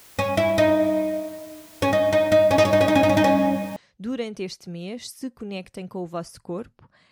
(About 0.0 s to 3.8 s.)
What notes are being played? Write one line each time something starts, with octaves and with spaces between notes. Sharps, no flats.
C#4
E4
D#4
C#4
D#4
D#4
D#4
C#4
D#4
C#4
D#4
C#4
D#4
C#4
D#4
C#4
D#4
C#4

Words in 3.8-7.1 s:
durante este mês, se conectem com o vosso corpo,